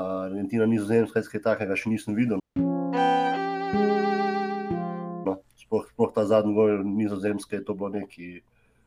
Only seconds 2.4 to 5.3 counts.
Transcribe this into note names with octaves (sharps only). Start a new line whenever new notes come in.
F3 C#4
B3 G5
G4
G#3
F3 F4